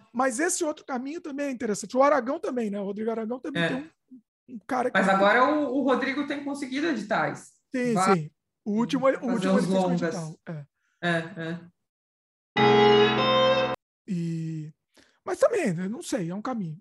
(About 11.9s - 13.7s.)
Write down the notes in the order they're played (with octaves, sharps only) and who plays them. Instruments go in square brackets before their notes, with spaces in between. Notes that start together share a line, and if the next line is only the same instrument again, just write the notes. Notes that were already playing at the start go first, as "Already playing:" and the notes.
[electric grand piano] C2 A3 B6 [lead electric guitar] G#4
[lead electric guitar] C5